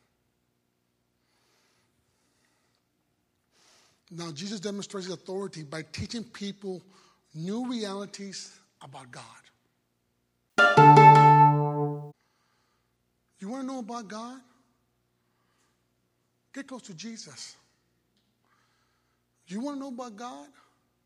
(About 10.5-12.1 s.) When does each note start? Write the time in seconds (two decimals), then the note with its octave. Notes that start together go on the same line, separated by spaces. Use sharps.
10.58 D5 F5
10.77 D3 A4
10.96 A4
11.15 A4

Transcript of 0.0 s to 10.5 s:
Now, Jesus demonstrates his authority by teaching people new realities about God.